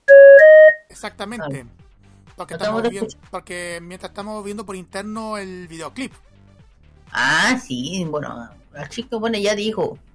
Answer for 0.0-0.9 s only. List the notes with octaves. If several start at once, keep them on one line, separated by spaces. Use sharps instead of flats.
C#5
D#5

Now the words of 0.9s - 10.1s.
Exactamente. Porque, Lo estamos viendo, porque mientras estamos viendo por interno el videoclip. Ah, sí, bueno, la chica, bueno, ya dijo,